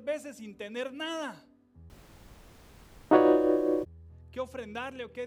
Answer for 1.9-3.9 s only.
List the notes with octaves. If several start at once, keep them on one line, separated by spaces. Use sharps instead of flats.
D#4 F4 F#4 B4 C#5 D5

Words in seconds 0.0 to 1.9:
veces sin tener nada